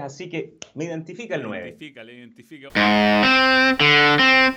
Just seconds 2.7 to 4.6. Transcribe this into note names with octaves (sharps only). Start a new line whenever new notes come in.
G#2
C4
D3
C4